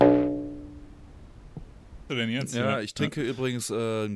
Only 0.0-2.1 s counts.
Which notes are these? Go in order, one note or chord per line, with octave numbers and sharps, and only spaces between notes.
B1 D4